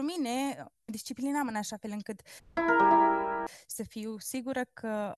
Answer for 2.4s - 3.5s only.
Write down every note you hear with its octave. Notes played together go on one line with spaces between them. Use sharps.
E4
A#4
G3
E4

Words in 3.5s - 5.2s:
să fiu sigură că